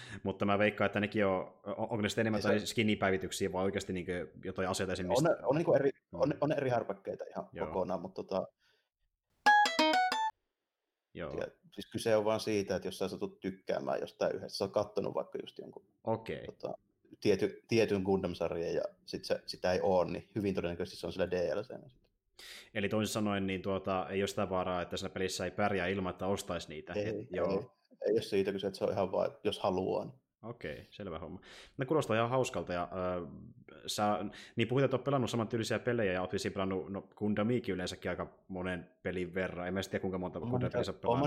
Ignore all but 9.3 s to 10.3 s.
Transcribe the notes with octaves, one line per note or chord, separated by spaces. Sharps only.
G#5
E5
D#4
F#5
A5